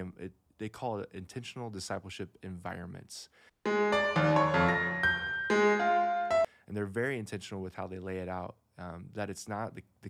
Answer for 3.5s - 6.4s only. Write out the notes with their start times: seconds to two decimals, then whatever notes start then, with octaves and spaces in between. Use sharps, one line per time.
3.66 G#3
3.92 D5
4.16 D#2
4.36 C#5
4.54 F2
4.69 A#6
5.03 G6
5.50 G#3
5.80 F4
6.31 E5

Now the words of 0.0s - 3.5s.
um, it, they call it intentional discipleship environments,